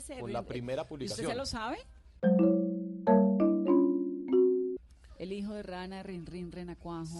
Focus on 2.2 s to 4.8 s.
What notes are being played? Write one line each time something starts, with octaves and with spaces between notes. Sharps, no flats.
F#3 G#3 C5
E4 C#5
G3 A#3 A#4 C#5 E5 A5
D4 E4 D#5
C#4 D4 F4 C#5
C4 F#4